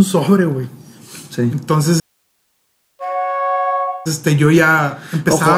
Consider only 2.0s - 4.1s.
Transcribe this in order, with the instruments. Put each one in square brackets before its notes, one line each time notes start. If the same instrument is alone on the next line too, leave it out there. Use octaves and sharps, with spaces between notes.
[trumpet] C#5 [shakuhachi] F#5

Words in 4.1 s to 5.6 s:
este, yo ya empezaba